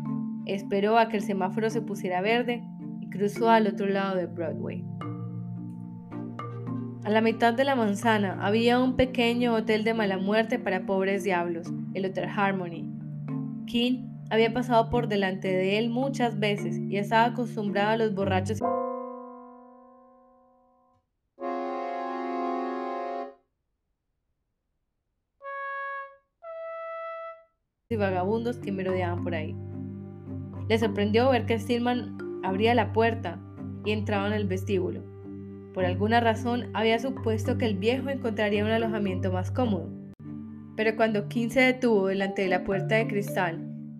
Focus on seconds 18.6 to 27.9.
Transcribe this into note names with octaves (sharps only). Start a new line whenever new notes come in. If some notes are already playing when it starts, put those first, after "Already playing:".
B3 C5 F5 C6
C4 F4 F#4 G#4 C#5
C#5
E5